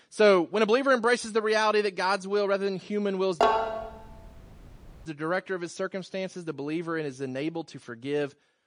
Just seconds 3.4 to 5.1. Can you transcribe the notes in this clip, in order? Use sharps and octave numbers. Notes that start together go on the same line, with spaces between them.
A3 F5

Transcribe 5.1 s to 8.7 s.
the director of his circumstances, the believer is enabled to forgive